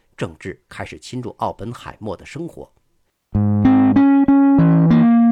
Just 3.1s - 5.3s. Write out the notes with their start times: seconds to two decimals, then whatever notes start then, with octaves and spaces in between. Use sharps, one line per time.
3.35 G#2
3.65 C4
3.96 C#4
4.28 C#4
4.58 E3
4.91 A#3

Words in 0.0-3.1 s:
政治开始侵入奥本海默的生活。